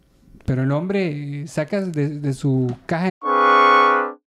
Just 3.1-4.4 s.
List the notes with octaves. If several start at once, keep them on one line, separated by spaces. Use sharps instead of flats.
C4 D4 G#4 B4 F5 C#6